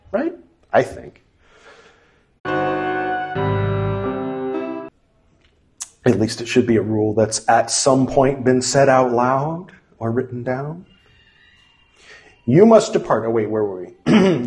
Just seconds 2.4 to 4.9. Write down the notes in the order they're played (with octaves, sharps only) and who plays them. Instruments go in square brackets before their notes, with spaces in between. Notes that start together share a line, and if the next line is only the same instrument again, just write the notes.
[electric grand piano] G1 D#4 C5 [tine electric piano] F#4 [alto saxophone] F#5
[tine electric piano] G#1 B5 [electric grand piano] C3 [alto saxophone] G3
[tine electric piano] C4 G4
[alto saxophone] E4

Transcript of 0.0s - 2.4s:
right? I think.